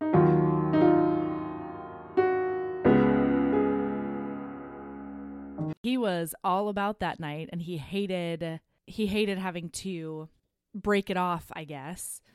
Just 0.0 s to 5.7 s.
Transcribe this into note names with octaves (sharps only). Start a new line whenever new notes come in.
D#4
D#2 D#3 F#3 F4
D#4
F4
F#4
C#2 C#3 G#3 B3
G#4
D#3